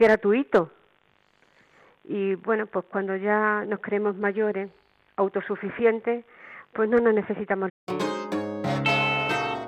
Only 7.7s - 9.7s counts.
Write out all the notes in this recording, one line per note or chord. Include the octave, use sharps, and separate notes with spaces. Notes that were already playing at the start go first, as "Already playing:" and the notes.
D3 F#3
G#3 C#4 D#4 C5
G#2 C#5
C#2 A2 F#3
C3 G#3 B3 A4
A#2 A3 D#4 F#4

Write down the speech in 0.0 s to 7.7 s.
gratuito. Y bueno, pues cuando ya nos creemos mayores, autosuficientes, pues no nos necesitamos